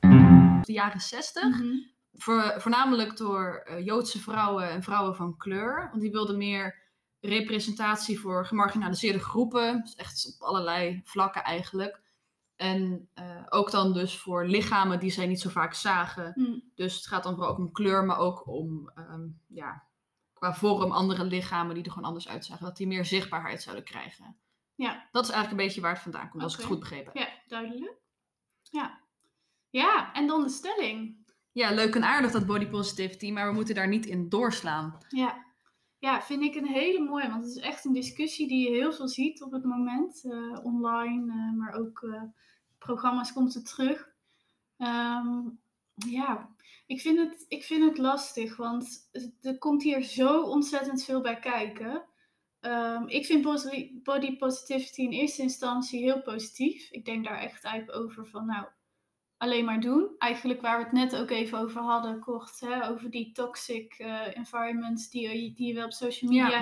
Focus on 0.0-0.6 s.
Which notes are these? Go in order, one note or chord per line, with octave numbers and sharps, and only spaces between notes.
F#2
C3
F2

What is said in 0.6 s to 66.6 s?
de jaren 60. Mhm. Voor, voornamelijk door eh, Joodse vrouwen en vrouwen van kleur. Want die wilden meer representatie voor gemarginaliseerde groepen. Dus echt op allerlei vlakken eigenlijk. En eh, ook dan dus voor lichamen die zij niet zo vaak zagen. Hm. Dus het gaat dan vooral ook om kleur, maar ook om ehm, ja, qua vorm andere lichamen die er gewoon anders uitzagen. Dat die meer zichtbaarheid zouden krijgen. Ja. Dat is eigenlijk een beetje waar het vandaan komt, als ik het goed begrepen heb. Ja, duidelijk. Ja. Ja, en dan de stelling. Ja, leuk en aardig dat body positivity, maar we moeten daar niet in doorslaan. Ja. ja, vind ik een hele mooie. Want het is echt een discussie die je heel veel ziet op het moment. eh, online, eh, maar ook eh, programma's komt het terug. Ehm, ja, ik vind, het, ik vind het lastig. Want er komt hier zo ontzettend veel bij kijken. Ehm, ik vind body, positivity in eerste instantie heel positief. Ik denk daar echt eigenlijk over van, nou, alleen maar doen. Eigenlijk waar we het net ook even over hadden, kort, hè, over die toxic eh, environments die, je- die je wel op social media Ja.